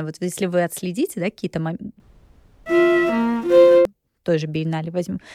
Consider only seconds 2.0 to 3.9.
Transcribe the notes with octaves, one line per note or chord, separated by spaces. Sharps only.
F4 E5
A#3
F4 C5